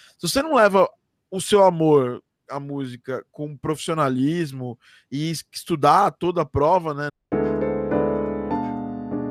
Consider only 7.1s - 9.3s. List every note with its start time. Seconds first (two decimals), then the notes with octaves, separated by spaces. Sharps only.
7.32 D2 D3 G#3 B3 E4 A4
7.61 A4 C5
7.91 D2 D3 G#3 B3 E4 B4 D5
8.51 B2 G#3 D4 F5 A5
9.11 B2 G#3 D4